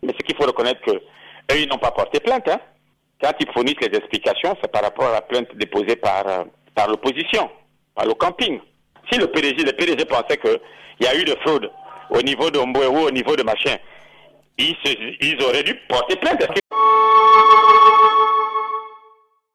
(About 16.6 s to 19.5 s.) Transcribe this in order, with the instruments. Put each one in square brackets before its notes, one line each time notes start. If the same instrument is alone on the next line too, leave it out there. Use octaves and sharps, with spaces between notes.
[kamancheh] A4 C#6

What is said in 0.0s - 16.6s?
Mais ce qu'il faut reconnaître que eux, ils n'ont pas porté plainte. Hein. Quand ils fournissent les explications, c'est par rapport à la plainte déposée par, euh, par l'opposition, par le camping. Si le PDG, le PDG pensait qu'il y a eu de fraude au niveau de Ombwe ou au niveau de machin, ils, ils auraient dû porter plainte. C'est